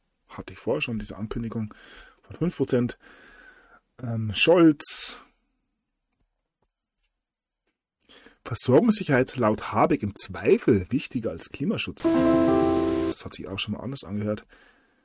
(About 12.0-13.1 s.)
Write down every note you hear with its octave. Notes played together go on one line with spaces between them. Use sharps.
E3 E4
F2 C4
E4
F2
F2 G4
F2
E3